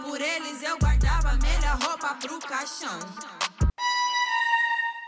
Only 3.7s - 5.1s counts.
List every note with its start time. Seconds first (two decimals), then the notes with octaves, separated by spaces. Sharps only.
3.80 B5
4.29 A#5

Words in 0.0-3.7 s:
Por eles eu guardava melhor roupa pro caixão.